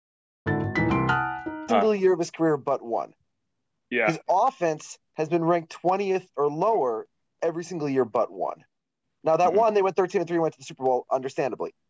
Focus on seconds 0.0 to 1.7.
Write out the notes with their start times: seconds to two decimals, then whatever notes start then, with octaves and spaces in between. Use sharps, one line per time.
0.46 G#1 D3 E4 A6
0.63 G#1
0.75 D#1 E3 D#4 B6
0.90 C2 C3 E3 C6 D7
1.08 F#5 G#5 A5 D#6 F6 F#6
1.46 D#4